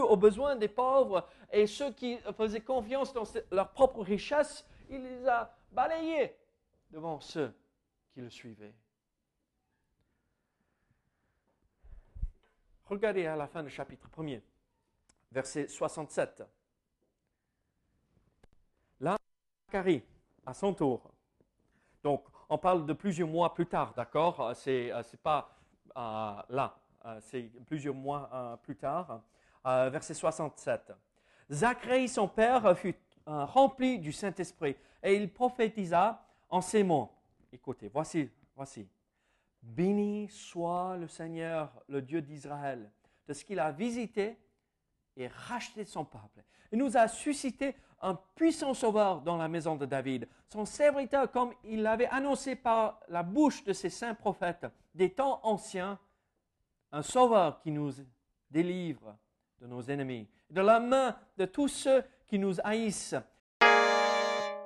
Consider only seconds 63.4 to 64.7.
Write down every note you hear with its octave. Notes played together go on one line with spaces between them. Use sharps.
G#3 A#3 G#4 D5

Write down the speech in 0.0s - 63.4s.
aux besoins des pauvres et ceux qui faisaient confiance dans leur propre richesse, il les a balayés devant ceux qui le suivaient. Regardez à la fin du chapitre 1 verset 67. Là, Zacharie, à son tour. Donc, on parle de plusieurs mois plus tard, d'accord? Euh, C'est n'est euh, pas euh, là, c'est plusieurs mois plus tard. verset 67. Zacharie, son père, fut rempli du Saint-Esprit et il prophétisa en ces mots. Écoutez, voici, voici. Béni soit le Seigneur, le Dieu d'Israël, de ce qu'il a visité et racheté son peuple. Il nous a suscité un puissant sauveur dans la maison de David, son serviteur comme il l'avait annoncé par la bouche de ses saints prophètes des temps anciens, un sauveur qui nous délivre de nos ennemis, de la main de tous ceux qui nous haïssent.